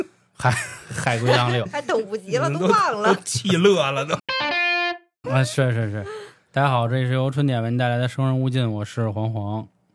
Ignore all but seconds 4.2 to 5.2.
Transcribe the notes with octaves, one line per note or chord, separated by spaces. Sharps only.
C5
D4
F4